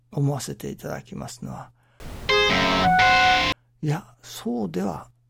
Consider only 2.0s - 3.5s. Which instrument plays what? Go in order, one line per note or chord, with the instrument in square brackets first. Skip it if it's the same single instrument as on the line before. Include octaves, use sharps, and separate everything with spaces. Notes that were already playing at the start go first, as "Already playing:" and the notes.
[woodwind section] G#4 [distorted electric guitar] C5
[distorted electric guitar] F#2 [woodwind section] C#3 A3 C4
[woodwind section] F#5
[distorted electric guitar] G2 C5